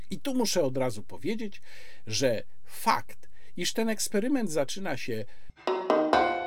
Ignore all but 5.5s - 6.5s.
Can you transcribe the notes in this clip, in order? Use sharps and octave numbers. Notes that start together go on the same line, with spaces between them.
F#3
D#3
F3 F#5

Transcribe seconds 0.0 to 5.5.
I tu muszę od razu powiedzieć, że fakt, iż ten eksperyment zaczyna się